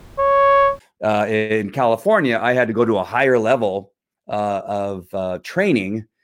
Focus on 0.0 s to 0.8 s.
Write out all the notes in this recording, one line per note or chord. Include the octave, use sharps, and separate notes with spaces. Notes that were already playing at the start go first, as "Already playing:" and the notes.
C#5